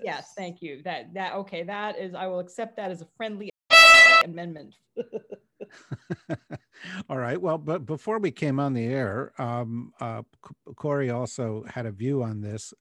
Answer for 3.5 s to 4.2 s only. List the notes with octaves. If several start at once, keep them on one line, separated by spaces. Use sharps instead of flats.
E5